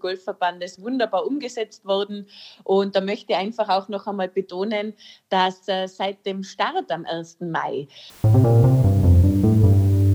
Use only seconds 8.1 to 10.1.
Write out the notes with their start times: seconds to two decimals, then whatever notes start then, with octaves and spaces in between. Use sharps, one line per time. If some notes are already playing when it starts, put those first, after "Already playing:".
8.24 A2
8.34 C3
8.44 A#2
8.64 C3
8.84 G2
9.03 F2
9.24 G2
9.43 A2
9.63 G2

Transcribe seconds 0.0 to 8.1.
Golfverbandes wunderbar umgesetzt worden. Und da möchte ich einfach auch noch einmal betonen, dass äh, seit dem Start am 1. Mai